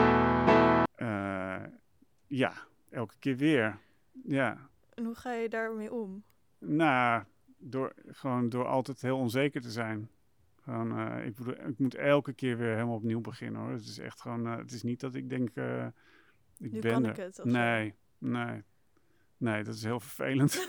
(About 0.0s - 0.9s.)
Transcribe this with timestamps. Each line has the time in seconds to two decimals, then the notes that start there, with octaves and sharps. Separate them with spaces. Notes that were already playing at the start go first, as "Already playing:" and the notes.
Already playing: E2 B2 A3 E4 A4
0.47 E2 B2 A3 E4 A4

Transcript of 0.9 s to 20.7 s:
Ja, elke keer weer. Ja. En hoe ga je daarmee om? Nou, door, gewoon door altijd heel onzeker te zijn. Gewoon, eh, ik, bedoel, ik moet elke keer weer helemaal opnieuw beginnen hoor. Het is echt gewoon, eh, het is niet dat ik denk, eh, ik Nu ben kan er. ik het, zo. nee, nee, nee, dat is heel vervelend.